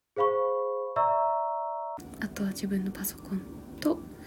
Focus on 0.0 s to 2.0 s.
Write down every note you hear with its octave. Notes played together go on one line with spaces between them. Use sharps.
G#4 C5 F5 B5 C#6
D5 E5 A#5 C#6 E6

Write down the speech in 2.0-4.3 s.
あとは自分のパソコンと